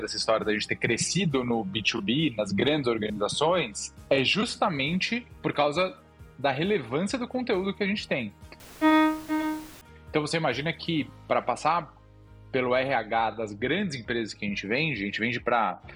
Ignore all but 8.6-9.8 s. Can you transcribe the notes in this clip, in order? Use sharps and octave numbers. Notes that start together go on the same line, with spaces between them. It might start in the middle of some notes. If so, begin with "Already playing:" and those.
D#4
D#4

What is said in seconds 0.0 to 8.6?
dessa história da gente ter crescido no B2B, nas grandes organizações, é justamente por causa da relevância do conteúdo que a gente tem.